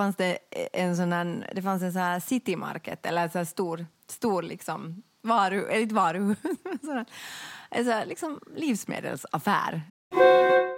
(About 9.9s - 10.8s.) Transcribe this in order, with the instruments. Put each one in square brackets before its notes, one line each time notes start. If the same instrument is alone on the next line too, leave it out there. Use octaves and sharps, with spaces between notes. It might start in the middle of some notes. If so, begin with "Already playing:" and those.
[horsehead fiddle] F#4 C5